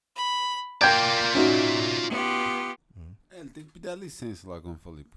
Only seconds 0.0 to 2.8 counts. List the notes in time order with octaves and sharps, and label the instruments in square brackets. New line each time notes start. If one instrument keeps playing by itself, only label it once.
[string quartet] B5
[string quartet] A#3 [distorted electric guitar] F4 D5 [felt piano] G5 G6 G#6
[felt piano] C#4 D#4 F#4 [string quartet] E5
[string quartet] B3 F4 G4